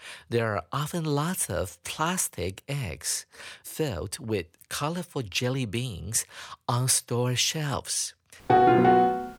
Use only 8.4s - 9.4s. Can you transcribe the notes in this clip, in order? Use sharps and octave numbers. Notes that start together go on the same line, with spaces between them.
B2 F#4
F4
F#3 B3
F#4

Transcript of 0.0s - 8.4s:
There are often lots of plastic eggs filled with colorful jelly beans on store shelves.